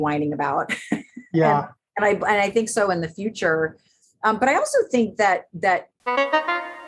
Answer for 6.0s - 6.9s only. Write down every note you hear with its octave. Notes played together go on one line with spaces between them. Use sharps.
B3
C#4
D#4
F4